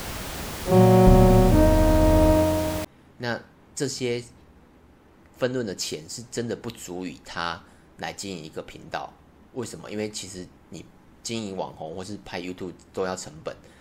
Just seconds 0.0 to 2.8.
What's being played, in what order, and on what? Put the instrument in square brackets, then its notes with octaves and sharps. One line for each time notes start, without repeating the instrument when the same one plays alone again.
[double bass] A#2 F#3
[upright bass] D1 B3
[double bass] F2 D#4